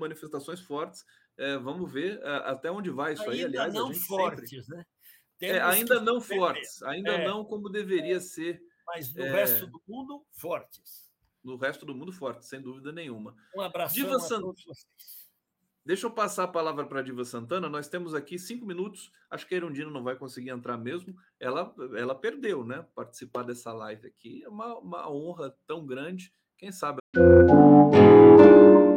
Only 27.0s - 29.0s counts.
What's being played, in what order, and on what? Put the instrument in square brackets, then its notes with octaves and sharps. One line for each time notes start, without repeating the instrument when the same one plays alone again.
[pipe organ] F2 B4 [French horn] F3
[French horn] D3 [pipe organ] G3 B3 C#4
[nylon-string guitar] G#2 B2 E3 [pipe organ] D4 [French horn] G#4
[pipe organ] G3 D#4 F4 [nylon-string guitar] A#3 D4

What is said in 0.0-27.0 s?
manifestações fortes. É, vamos ver é, até onde vai isso ainda aí. Aliás, não fortes, sempre... né? É, ainda não fortes, ainda é, não como deveria é, ser. Mas no resto do mundo, fortes. No resto do mundo, fortes, sem dúvida nenhuma. Um abraço Diva a San... todos vocês. Deixa eu passar a palavra para a Diva Santana. Nós temos aqui cinco minutos. Acho que a Erundina não vai conseguir entrar mesmo. Ela, ela perdeu, né? Participar dessa live aqui é uma, uma honra tão grande quem sabe